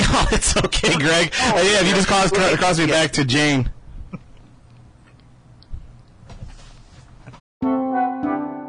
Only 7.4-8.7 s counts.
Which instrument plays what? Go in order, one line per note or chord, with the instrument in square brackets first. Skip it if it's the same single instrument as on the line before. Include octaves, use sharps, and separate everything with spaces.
[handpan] C4 [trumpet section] F#4 A4 E5
[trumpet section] B3 F#4 B4 F#5
[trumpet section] B3 E4 G4 [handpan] D4